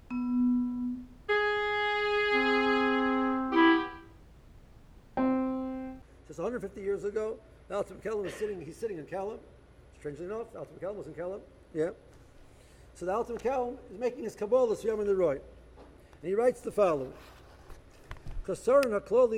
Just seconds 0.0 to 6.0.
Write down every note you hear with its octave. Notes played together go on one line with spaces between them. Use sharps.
B3
G#4
C4
B3 E4 G4
C4